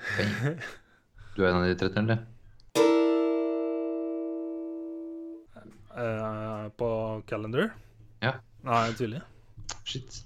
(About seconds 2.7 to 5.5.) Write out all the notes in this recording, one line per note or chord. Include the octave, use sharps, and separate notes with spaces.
D4 E4 A4 A#4